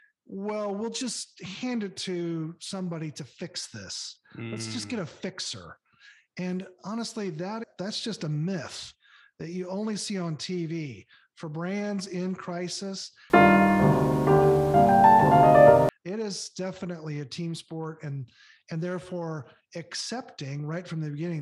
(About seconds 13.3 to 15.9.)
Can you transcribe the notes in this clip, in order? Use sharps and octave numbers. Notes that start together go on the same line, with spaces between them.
G2 D#3 F4
D2 C3 D#3
D#2 D3 G4
C2 A#2 F5
G5
A5
D2 C3 D#3 A5
F5
D#5
D5
C3 D#3 A#4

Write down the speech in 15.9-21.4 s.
it is definitely a team sport and and therefore accepting right from the beginning